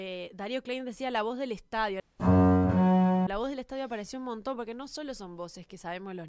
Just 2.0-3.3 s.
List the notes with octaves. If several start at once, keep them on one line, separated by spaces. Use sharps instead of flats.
F#2
F#3